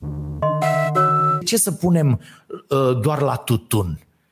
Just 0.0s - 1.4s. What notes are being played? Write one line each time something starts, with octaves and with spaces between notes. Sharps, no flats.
D#2 D3 D4
D3 D#3 D4 D#5 C6
E5 F#5
F#4 C#5 E6